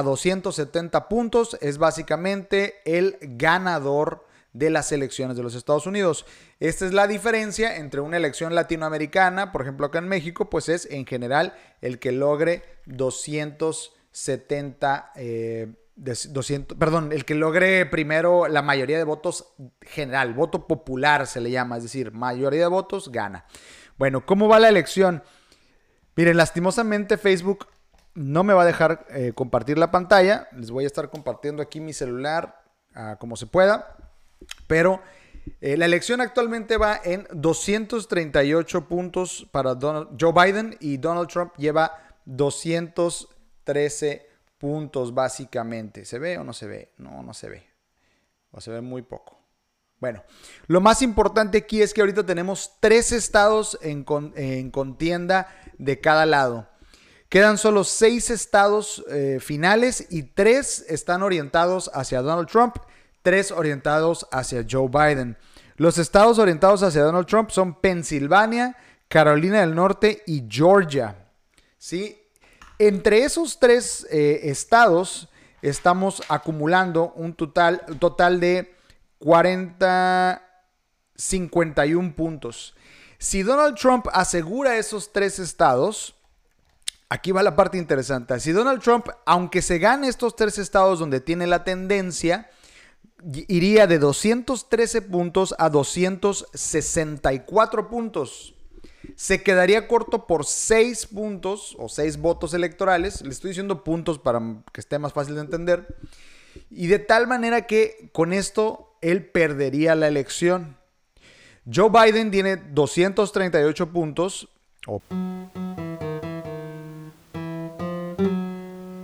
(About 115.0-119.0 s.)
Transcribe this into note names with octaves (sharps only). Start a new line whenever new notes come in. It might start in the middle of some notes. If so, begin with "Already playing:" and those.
F#3
F#3
E3
D#3
E3
D#3
E3
F3
G3
F#3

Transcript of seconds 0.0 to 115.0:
270 puntos es básicamente el ganador de las elecciones de los Estados Unidos. Esta es la diferencia entre una elección latinoamericana, por ejemplo acá en México, pues es en general el que logre 270, 200, eh, perdón, el que logre primero la mayoría de votos general, voto popular se le llama, es decir, mayoría de votos gana. Bueno, ¿cómo va la elección? Miren, lastimosamente Facebook no me va a dejar eh, compartir la pantalla. Les voy a estar compartiendo aquí mi celular ah, como se pueda. Pero eh, la elección actualmente va en 238 puntos para Joe Biden y Donald Trump lleva 213 puntos básicamente. ¿Se ve o no se ve? No, no se ve. O se ve muy poco. Bueno, lo más importante aquí es que ahorita tenemos tres estados en contienda de cada lado. Quedan solo seis estados eh, finales y tres están orientados hacia Donald Trump, tres orientados hacia Joe Biden. Los estados orientados hacia Donald Trump son Pensilvania, Carolina del Norte y Georgia. ¿Sí? Entre esos tres eh, estados estamos acumulando un total, total de 40, 51 puntos. Si Donald Trump asegura esos tres estados, Aquí va la parte interesante. Si Donald Trump, aunque se gane estos tres estados donde tiene la tendencia, iría de 213 puntos a 264 puntos. Se quedaría corto por 6 puntos o 6 votos electorales. Le estoy diciendo puntos para que esté más fácil de entender. Y de tal manera que con esto él perdería la elección. Joe Biden tiene 238 puntos o